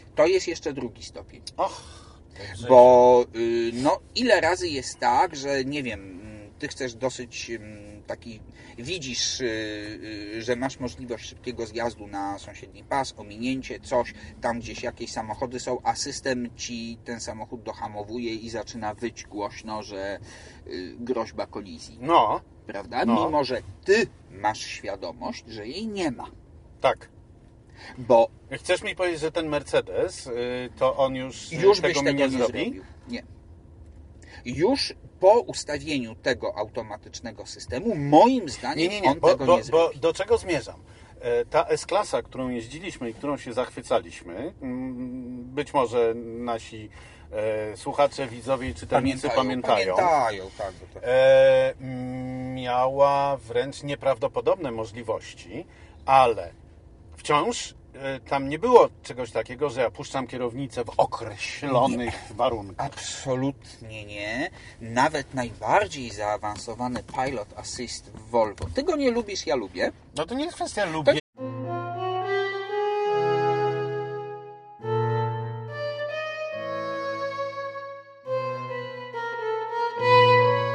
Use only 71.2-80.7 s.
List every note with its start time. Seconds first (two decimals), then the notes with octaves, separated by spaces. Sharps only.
71.37 A#2 C4
71.66 F4
71.95 F#4
72.23 G4
72.67 G#4
73.10 C3 E3
74.82 A#2 A4
75.68 D5
76.11 D#5
76.54 A2 E3 C#5
78.26 B2 C5
78.69 B4
79.13 A#4
79.41 A4
79.70 A#4
79.98 A#2 B4
80.41 C#5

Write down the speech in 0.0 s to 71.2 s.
To jest jeszcze drugi stopień. Och, Bo y, no, ile razy jest tak, że nie wiem, ty chcesz dosyć taki, widzisz, y, y, że masz możliwość szybkiego zjazdu na sąsiedni pas, ominięcie, coś, tam gdzieś jakieś samochody są, a system ci ten samochód dohamowuje i zaczyna wyć głośno, że y, groźba kolizji, No, prawda? No. Mimo, że ty masz świadomość, że jej nie ma. tak. Bo Chcesz mi powiedzieć, że ten Mercedes, to on już, już byś tego tego mi nie, nie zrobi? zrobił. Nie. Już po ustawieniu tego automatycznego systemu, moim zdaniem, Nie, nie, nie, on bo, tego bo, nie bo zrobi. do czego zmierzam? E, Ta S-klasa, którą jeździliśmy i którą się zachwycaliśmy, mm, być może nasi e, słuchacze, widzowie i czytelnicy pamiętają, Pamiętają, tak. Bo to... e, miała wręcz nieprawdopodobne możliwości, ale wciąż tam nie było czegoś takiego, że ja puszczam kierownicę w określonych warunkach. Absolutnie nie. Nawet najbardziej zaawansowany Pilot Assist w Volvo. Ty go nie lubisz, ja lubię. No to nie jest kwestia To lubienia.